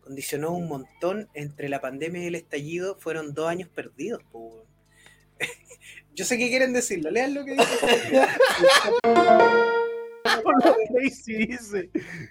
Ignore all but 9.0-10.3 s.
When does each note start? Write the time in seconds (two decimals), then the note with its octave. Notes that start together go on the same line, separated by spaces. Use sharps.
9.04 A#3
9.16 F4
9.28 A3
9.40 A#4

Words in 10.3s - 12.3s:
Dice,